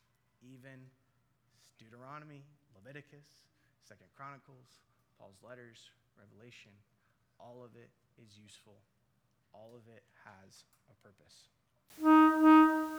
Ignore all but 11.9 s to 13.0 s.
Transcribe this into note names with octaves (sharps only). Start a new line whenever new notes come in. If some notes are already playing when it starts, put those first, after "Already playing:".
D#4
D#4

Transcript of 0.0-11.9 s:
even Deuteronomy, Leviticus, Second Chronicles, Paul's letters, Revelation, all of it is useful. All of it has a purpose.